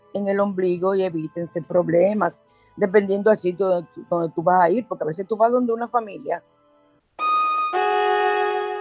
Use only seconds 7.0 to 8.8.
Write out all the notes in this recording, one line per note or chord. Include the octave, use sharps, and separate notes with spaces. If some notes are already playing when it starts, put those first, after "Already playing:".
D#6
F#4 G#4